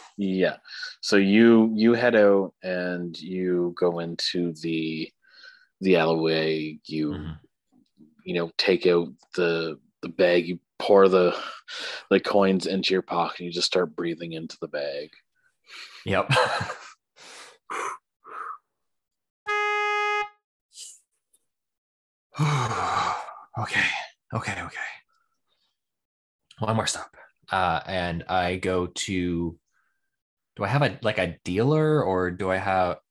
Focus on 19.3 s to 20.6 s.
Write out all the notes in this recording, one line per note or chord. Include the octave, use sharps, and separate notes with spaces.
G#4